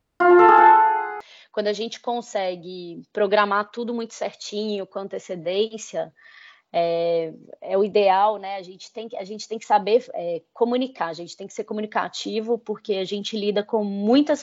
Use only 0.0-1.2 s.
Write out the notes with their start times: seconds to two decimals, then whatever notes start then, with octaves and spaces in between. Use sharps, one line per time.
0.20 F4
0.30 A5
0.39 A4
0.48 G#4
0.58 F#5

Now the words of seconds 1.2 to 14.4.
quando a gente consegue programar tudo muito certinho, com antecedência, é, é, o ideal, né? A gente tem que, a gente tem que saber é, comunicar, a gente tem que ser comunicativo, porque a gente lida com muitas